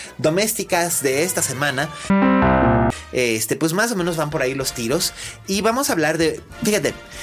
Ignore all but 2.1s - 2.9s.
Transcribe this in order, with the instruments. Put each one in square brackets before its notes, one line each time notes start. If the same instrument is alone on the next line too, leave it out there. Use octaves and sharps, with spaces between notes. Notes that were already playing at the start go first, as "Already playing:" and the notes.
Already playing: [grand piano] G3
C4
C2
A#2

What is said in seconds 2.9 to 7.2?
este, pues más o menos van por ahí los tiros. Y vamos a hablar de, fíjate,